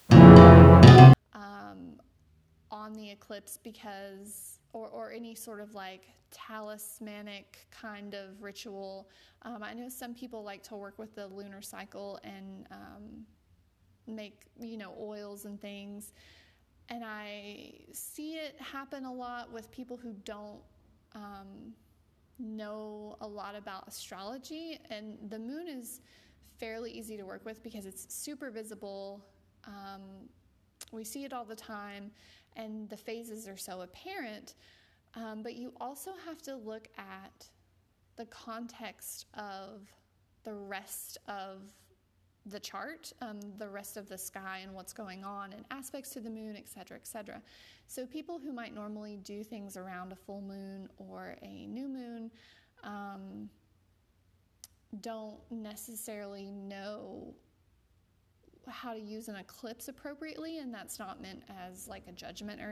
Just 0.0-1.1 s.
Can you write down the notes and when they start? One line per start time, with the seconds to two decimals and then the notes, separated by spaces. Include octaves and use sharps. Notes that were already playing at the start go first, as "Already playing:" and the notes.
0.11 F1 F2 A#2 C#3 E3
0.36 A#2
0.83 A#2
0.87 B2
0.98 C3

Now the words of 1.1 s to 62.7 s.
um, on the eclipse because, or, or any sort of like talismanic kind of ritual. Um, I know some people like to work with the lunar cycle and um, make, you know, oils and things. And I see it happen a lot with people who don't um, know a lot about astrology. And the moon is fairly easy to work with because it's super visible. Um, we see it all the time, and the phases are so apparent. Um, but you also have to look at the context of the rest of the chart, um, the rest of the sky and what's going on, and aspects to the moon, et cetera, et cetera. So, people who might normally do things around a full moon or a new moon um, don't necessarily know how to use an eclipse appropriately, and that's not meant as like a judgment or